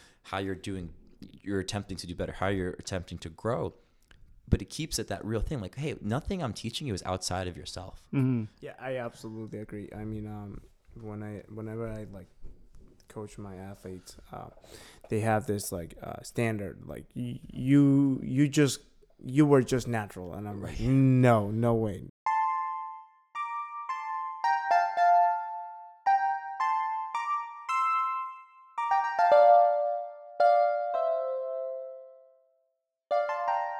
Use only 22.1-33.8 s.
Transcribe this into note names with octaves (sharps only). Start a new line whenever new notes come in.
A5 C6
A#5 D6
A5 C6
G5 A#5
F5 A5
F5 A5
G5 A#5
A5 C6
A#5 D6
C6 E6
A#5 D6
G5 A#5
G5 A#5
F5 A5
D5 F5
D5 F5
C5 E5
D5 F5
A5 C6
G5 A#5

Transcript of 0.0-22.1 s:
how you're doing you're attempting to do better, how you're attempting to grow but it keeps it that real thing like hey nothing i'm teaching you is outside of yourself Mm-hmm. Yeah, I absolutely agree. I mean, um, when I whenever I like coach my athletes, uh, they have this like uh, standard like you you just you were just natural, and I'm like, no, no way.